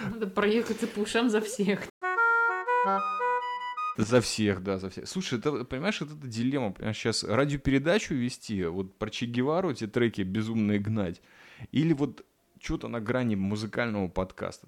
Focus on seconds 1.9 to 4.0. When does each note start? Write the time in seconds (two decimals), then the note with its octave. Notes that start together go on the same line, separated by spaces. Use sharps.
2.03 F#4
2.17 A#4
2.49 F#4
2.67 B4
2.85 G3
2.98 D#6
3.20 B4
3.41 B5
3.60 B5
3.77 D#6